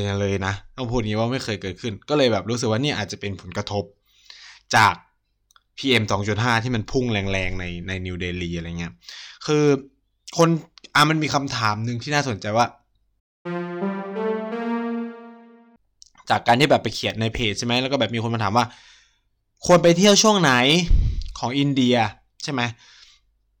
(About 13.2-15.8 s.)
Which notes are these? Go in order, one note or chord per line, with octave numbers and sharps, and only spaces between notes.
F3
G3
A3
A#3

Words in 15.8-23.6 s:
จากการที่แบบไปเขียนในเพจใช่ไหมแล้วก็แบบมีคนมาถามว่าควรไปเที่ยวช่วงไหนของอินเดียใช่ไหม